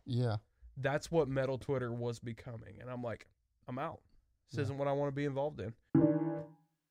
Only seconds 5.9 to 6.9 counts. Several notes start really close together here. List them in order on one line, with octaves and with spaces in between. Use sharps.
E3 D#3 D4